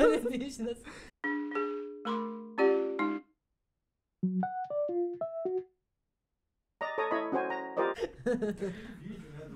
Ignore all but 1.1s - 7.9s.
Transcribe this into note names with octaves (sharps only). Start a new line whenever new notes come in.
D4 G#4
D4 G#4
A3 A#4 B5 C6 D6
C#4 F4 G4 D5 F#5
G#3 D#4
F#3
F#5
D5
F4
E5
F#4
D5 D#5 A#5
A4 C#5 A#5 D#6
E4 C#5 D#5 B5
C#4 F#4 C5 G#5
A#5
F4 G4 A#4 C5 D5 D#5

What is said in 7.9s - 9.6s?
Né?